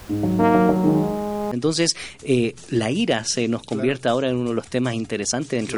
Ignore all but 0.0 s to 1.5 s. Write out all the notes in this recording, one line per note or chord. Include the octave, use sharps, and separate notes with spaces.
G#2
F#3
A#3 D#4
F#3
F#3
D#3 G#3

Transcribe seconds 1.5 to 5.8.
Entonces eh, la ira se nos convierte ahora en uno de los temas interesantes dentro